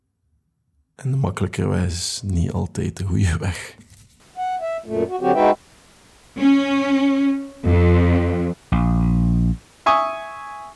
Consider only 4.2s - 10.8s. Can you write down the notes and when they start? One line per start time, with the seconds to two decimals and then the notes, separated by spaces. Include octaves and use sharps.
4.38 F#5
4.61 E5
4.86 F#2 A#2 A3
5.09 F#4
5.21 D3 F#3 C4 F#4 G4
5.35 G#3 D#4 F#4 B4 E5 G5
6.40 C#4
7.65 F2
8.72 A#1
9.86 E5 G#5 C#6 D#6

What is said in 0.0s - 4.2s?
En de makkelijkere weg is niet altijd de goede weg.